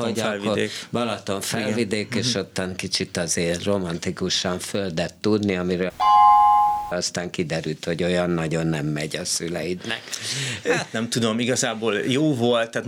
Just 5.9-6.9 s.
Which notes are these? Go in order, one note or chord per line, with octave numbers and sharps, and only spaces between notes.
F#5 G#5 C6